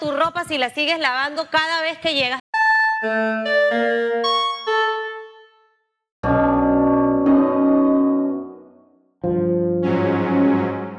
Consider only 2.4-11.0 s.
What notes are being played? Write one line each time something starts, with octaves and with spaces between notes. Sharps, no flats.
A5
A3
D5
A#3
C#6
A4
B1 B2 C#4 D4
F#2 C#4 D#4 D#5
G2 F3
G#2 F#3 C#4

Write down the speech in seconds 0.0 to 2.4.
tu ropa si la sigues lavando cada vez que llegas